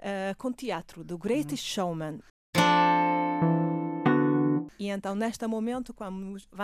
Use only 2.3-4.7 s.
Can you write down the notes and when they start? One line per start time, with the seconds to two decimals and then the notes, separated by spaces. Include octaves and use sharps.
2.55 F3 C4 D4 A4
3.42 E3
4.06 D3 B3 F#4